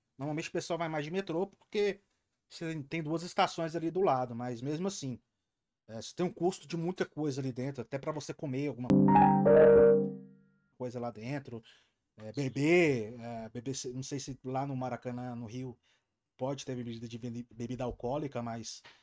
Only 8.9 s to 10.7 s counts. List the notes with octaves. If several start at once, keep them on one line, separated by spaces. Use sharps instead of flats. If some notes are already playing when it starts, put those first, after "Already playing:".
Already playing: D3 G3 C4
A#5
G#5
G5 A#5
A#4 D5
D#5
A#4 D5
A#4 D5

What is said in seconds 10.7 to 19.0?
coisa lá dentro, é, beber, é, beber, não sei se lá no Maracanã, no Rio, pode ter bebida de bebida alcoólica, mas